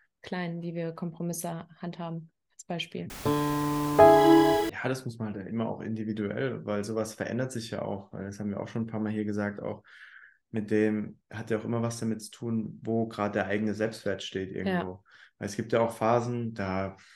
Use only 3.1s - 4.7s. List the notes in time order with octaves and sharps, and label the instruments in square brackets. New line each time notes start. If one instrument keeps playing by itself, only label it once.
[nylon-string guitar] D3
[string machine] E4 B5 G#6 [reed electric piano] G#4 G#5 [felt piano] E5